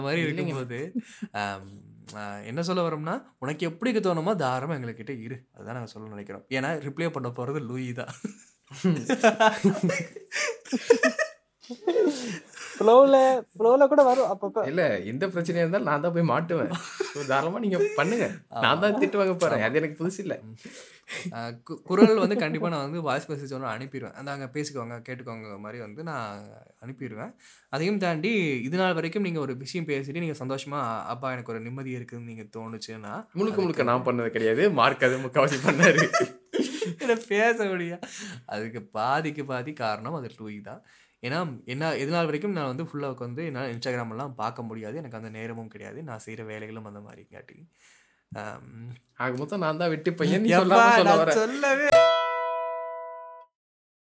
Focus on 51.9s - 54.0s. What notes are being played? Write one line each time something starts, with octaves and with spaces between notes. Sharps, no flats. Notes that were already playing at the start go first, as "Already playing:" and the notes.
B4 E5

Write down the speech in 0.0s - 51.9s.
மாதிரி இருக்கும்போது என்ன சொல்ல வரோம்னா உனக்கு எப்படி தோணுமோ தாராளமாக எங்ககிட்ட இரு. அதுதான் நாங்கள் சொல்ல நினைக்கிறோம். ஏன்னா ரிப்ளை பண்ண போகிறது லூயி தான். ஃப்ளோல ஃப்ளோல கூட வரும் அப்பப்ப. இல்ல எந்த பிரச்சனையா இருந்தாலும் நான் தான் போய் மாட்டுவேன். So, தாராளமா நீங்க பண்ணுங்க. நான் தான் திட்டு வாங்க போறேன். அது எனக்கு புதுசு இல்ல. குரல் வந்து கண்டிப்பாக நான் வந்து வாய்ஸ் மெசேஜ் ஒன்று அனுப்பிடுவேன். அந்தாங்க பேசிக்கோங்க கேட்டுக்கோங்க மாதிரி வந்து நான் அனுப்பிடுவேன். அதையும் தாண்டி இது நாள் வரைக்கும் நீங்கள் ஒரு விஷயம் பேசிட்டு நீங்கள் சந்தோஷமாக அப்பா எனக்கு ஒரு நிம்மதி இருக்குதுன்னு நீங்கள் தோணுச்சுன்னா முழுக்க முழுக்க நான் பண்ணது கிடையாது. மார்க் அது முக்காவாசி பண்ணாரு. என்ன பேச முடியும் அதுக்கு பாதிக்கு பாதி காரணம் அது லூயி தான். ஏன்னா என்ன இது நாள் வரைக்கும் நான் வந்து ஃபுல்லாக வந்து என்னால் இன்ஸ்டாகிராம்லாம் பார்க்க முடியாது. எனக்கு அந்த நேரமும் கிடையாது. நான் செய்கிற வேலைகளும் அந்த மாதிரி காட்டி ஆம், ஆக மொத்தம் நான் தான் வெட்டி பையன். சொல்லவே